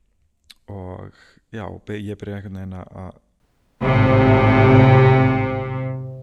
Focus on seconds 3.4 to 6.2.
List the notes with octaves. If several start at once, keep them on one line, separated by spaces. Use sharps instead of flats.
G#1 A2 C3